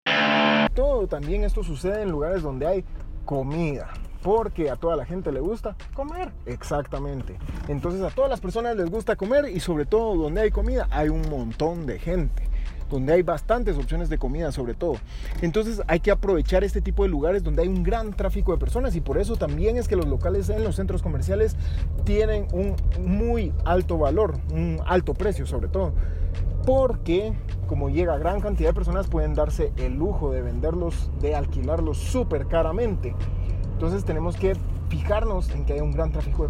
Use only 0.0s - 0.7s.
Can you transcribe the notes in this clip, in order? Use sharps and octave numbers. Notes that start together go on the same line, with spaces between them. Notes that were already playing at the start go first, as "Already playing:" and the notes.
D2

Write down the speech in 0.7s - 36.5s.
todo también esto sucede en lugares donde hay comida. Porque a toda la gente le gusta comer. Exactamente. Entonces a todas las personas les gusta comer y sobre todo donde hay comida hay un montón de gente donde hay bastantes opciones de comida sobre todo. Entonces hay que aprovechar este tipo de lugares donde hay un gran tráfico de personas y por eso también es que los locales en los centros comerciales tienen un muy alto valor, un alto precio sobre todo. Porque como llega gran cantidad de personas pueden darse el lujo de venderlos, de alquilarlos súper caramente. Entonces tenemos que fijarnos en que hay un gran tráfico de